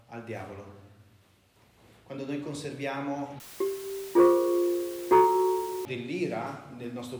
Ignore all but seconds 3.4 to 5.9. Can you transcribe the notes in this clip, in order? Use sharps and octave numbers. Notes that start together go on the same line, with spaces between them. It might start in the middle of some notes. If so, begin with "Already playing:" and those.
G4
F4 G#4 A#4 C5 C#6
F#4 A4 A#5 C#6 E6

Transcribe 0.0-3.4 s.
al diavolo. Quando noi conserviamo